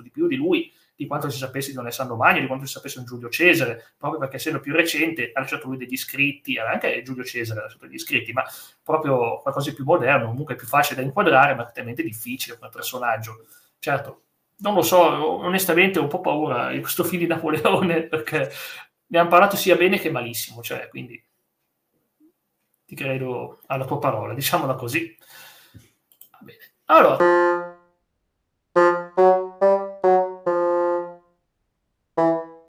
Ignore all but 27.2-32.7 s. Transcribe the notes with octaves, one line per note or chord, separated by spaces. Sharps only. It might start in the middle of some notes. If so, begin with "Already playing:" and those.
Already playing: F3
F3
F#3
G3
F#3
F3
E3